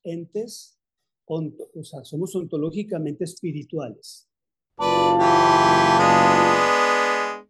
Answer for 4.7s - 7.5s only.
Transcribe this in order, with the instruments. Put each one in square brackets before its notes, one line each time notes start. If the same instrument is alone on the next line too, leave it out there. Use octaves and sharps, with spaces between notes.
[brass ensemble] F#1 F4 A5 [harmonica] B4 D5
[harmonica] E3 G4
G#3 B3 D4